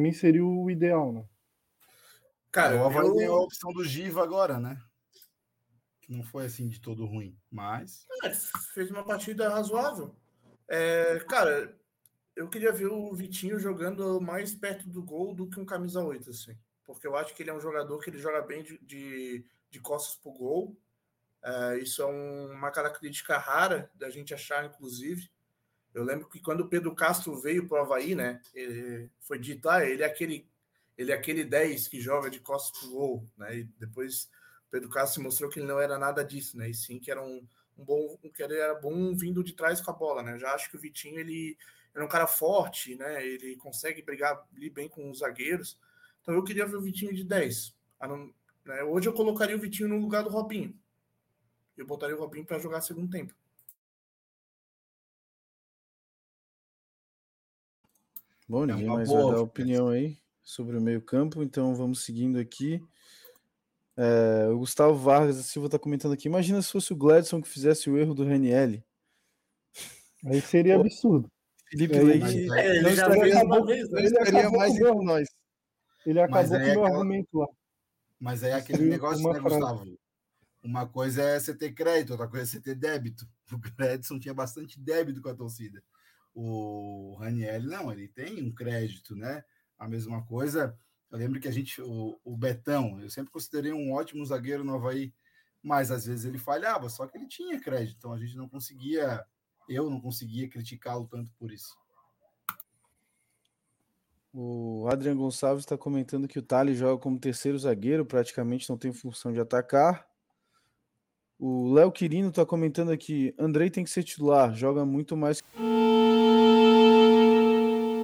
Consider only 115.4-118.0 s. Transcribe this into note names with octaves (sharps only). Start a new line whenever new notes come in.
A#3 A4